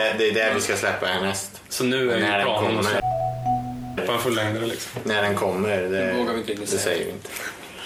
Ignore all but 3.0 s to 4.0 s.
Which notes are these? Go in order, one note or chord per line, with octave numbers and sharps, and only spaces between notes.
B2 F#5
E5
F#5
B3 F#5